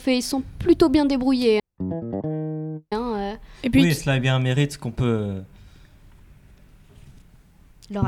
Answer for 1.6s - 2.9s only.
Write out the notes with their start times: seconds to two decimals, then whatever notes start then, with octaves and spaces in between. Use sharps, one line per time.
1.80 F#2
1.91 E3
2.02 A#2
2.13 G2
2.24 D#3